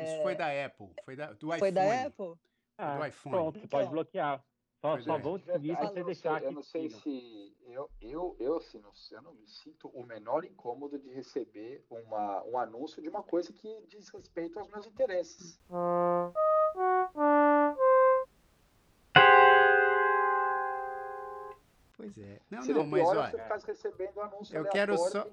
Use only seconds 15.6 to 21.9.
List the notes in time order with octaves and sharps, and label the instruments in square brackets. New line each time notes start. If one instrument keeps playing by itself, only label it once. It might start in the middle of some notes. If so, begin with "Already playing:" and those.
[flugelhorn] F3
D#5
F#4
D4
C5
[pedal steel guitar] G4 G#4 C5 F#5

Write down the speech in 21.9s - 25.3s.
Pois é. Não, Seria não, mas olha. Se eu recebendo anúncio eu quero só.